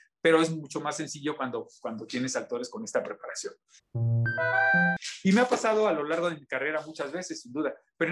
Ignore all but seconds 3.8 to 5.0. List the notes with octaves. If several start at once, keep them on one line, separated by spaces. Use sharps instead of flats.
A#2
G6
B4 E5
G5
F3